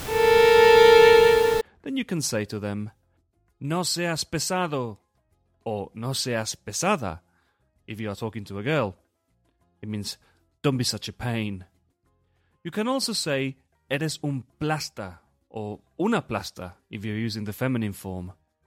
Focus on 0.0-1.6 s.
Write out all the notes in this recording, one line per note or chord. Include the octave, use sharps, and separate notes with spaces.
A4 A#4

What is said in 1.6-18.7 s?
then you can say to them, No seas pesado, or No seas pesada, if you are talking to a girl. It means, Don't be such a pain. You can also say, Eres un plasta, or una plasta, if you're using the feminine form.